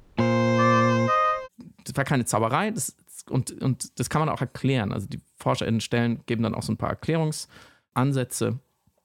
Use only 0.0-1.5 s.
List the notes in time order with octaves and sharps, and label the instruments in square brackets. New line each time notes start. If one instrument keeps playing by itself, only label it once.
[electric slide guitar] A#2 [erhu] C5
[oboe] D5
D#5